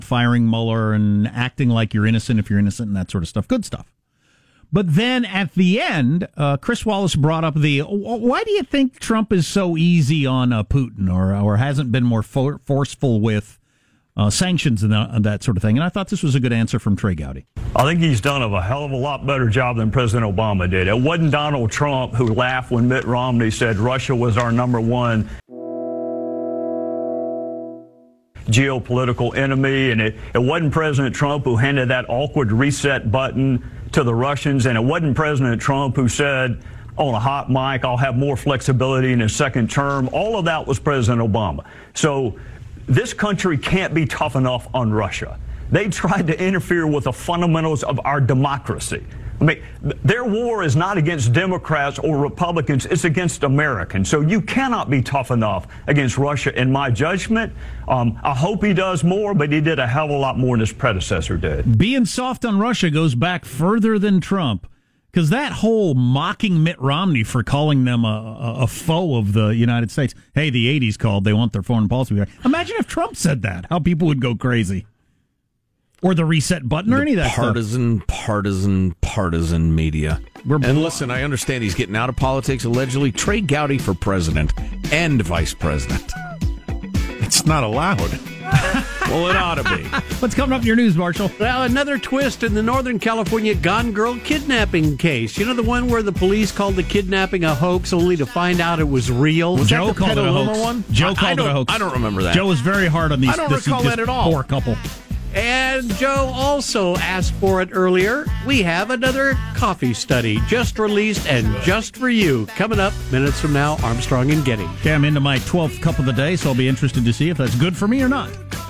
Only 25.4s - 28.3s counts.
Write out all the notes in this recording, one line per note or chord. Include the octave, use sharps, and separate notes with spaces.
B2 E4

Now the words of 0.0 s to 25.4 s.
firing Mueller and acting like you're innocent if you're innocent and that sort of stuff. Good stuff. But then at the end, uh, Chris Wallace brought up the why do you think Trump is so easy on uh, Putin or or hasn't been more for- forceful with uh, sanctions and that, and that sort of thing? And I thought this was a good answer from Trey Gowdy. I think he's done a hell of a lot better job than President Obama did. It wasn't Donald Trump who laughed when Mitt Romney said Russia was our number one